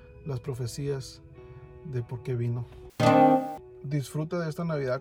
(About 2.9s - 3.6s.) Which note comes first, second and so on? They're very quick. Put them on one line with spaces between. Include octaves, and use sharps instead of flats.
D#3 D4 C4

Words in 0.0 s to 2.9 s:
las profecías de por qué vino.